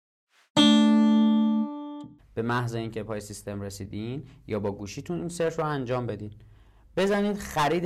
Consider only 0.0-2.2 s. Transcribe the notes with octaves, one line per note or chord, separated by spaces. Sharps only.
A3 D4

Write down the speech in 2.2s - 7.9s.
به محض اینکه پای سیستم رسیدین یا با گوشیتون این search رو انجام بدین. بزنید خرید